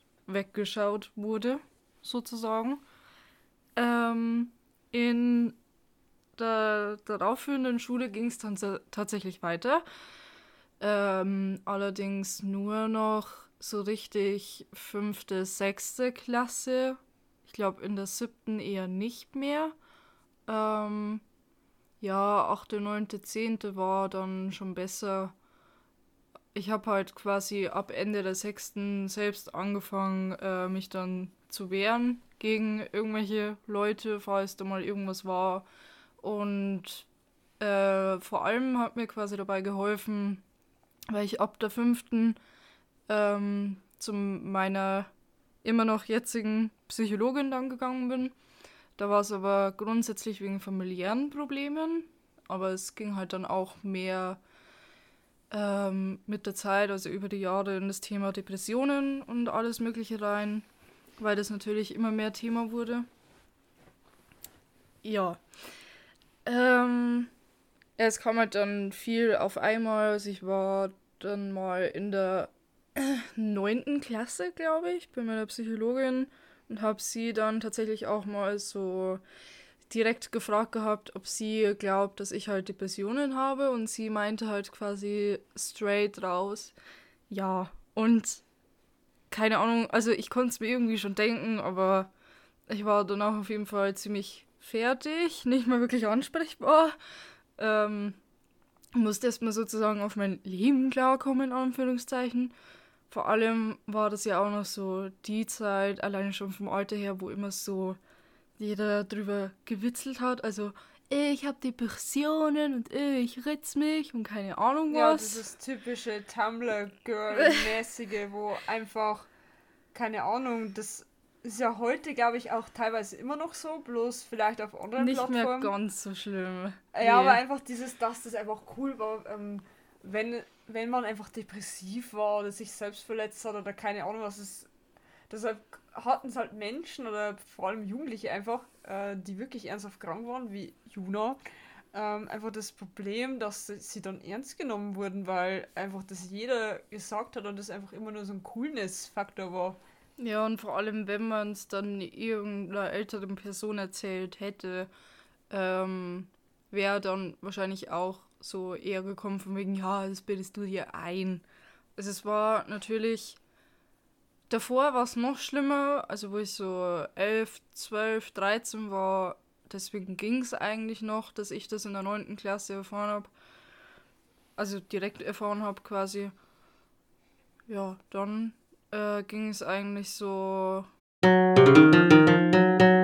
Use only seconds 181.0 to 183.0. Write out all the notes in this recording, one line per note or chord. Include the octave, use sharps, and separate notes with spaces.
F#3
C3
C#3
D#3
F3
D#3
F3
F#3
F#3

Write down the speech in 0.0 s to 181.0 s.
weggeschaut wurde, sozusagen. Ähm, in der daraufführenden Schule ging es dann tatsächlich weiter. Ähm, allerdings nur noch so richtig fünfte, sechste Klasse. Ich glaube, in der siebten eher nicht mehr. Ähm, ja, achte, neunte, zehnte war dann schon besser. Ich habe halt quasi ab Ende der sechsten selbst angefangen, äh, mich dann zu wehren gegen irgendwelche Leute, falls da mal irgendwas war. Und äh, vor allem hat mir quasi dabei geholfen, weil ich ab der fünften ähm, zu meiner immer noch jetzigen Psychologin dann gegangen bin. Da war es aber grundsätzlich wegen familiären Problemen, aber es ging halt dann auch mehr ähm, mit der Zeit, also über die Jahre in das Thema Depressionen und alles Mögliche rein, weil das natürlich immer mehr Thema wurde. Ja, ähm, es kam halt dann viel auf einmal. Also ich war dann mal in der neunten Klasse, glaube ich, bei meiner Psychologin und habe sie dann tatsächlich auch mal so direkt gefragt gehabt, ob sie glaubt, dass ich halt Depressionen habe und sie meinte halt quasi straight raus, ja. Und keine Ahnung, also ich konnte es mir irgendwie schon denken, aber ich war danach auf jeden Fall ziemlich fertig, nicht mehr wirklich ansprechbar. Ähm, musste erstmal sozusagen auf mein Leben klarkommen, in Anführungszeichen. Vor allem war das ja auch noch so die Zeit, alleine schon vom Alter her, wo immer so jeder drüber gewitzelt hat. Also, ich habe Depressionen und ich ritz mich und keine Ahnung was. Ja, dieses typische Tumblr-Girl-mäßige, wo einfach, keine Ahnung, das ist ja heute, glaube ich, auch teilweise immer noch so, bloß vielleicht auf anderen Nicht Plattformen. Nicht mehr ganz so schlimm. Ja, nee. aber einfach dieses, dass das einfach cool war, ähm, wenn, wenn man einfach depressiv war oder sich selbst verletzt hat oder keine Ahnung was ist. Deshalb hatten es halt Menschen oder vor allem Jugendliche einfach, äh, die wirklich ernsthaft krank waren, wie Juna, ähm, einfach das Problem, dass sie dann ernst genommen wurden, weil einfach das jeder gesagt hat und das einfach immer nur so ein Coolness-Faktor war. Ja, und vor allem, wenn man es dann irgendeiner älteren Person erzählt hätte, ähm, wäre dann wahrscheinlich auch so eher gekommen von wegen, ja, das bildest du dir ein. Also es war natürlich, davor war es noch schlimmer, also wo ich so 11, 12, 13 war, deswegen ging es eigentlich noch, dass ich das in der 9. Klasse erfahren habe. Also direkt erfahren habe quasi. Ja, dann äh, ging es eigentlich so